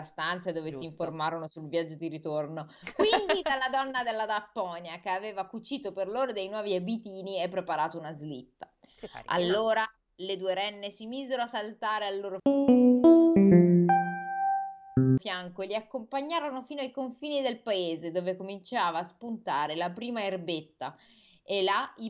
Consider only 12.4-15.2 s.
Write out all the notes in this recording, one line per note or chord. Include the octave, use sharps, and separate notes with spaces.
C#4
B3
E4
G3
F3
G5
C3